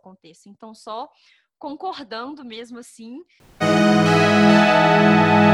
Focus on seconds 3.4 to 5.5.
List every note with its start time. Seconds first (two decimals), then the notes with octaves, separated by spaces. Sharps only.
3.60 G#2 E3 G#3 D#5 F#5
4.05 E5 G#5
4.48 F#5 A5